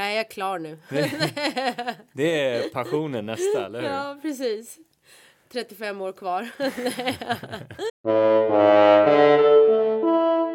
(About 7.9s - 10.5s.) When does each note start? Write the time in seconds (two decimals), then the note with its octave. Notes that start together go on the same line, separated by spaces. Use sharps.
8.06 A2
8.49 G#2
9.06 D3
9.38 A4
9.68 A3
10.03 E4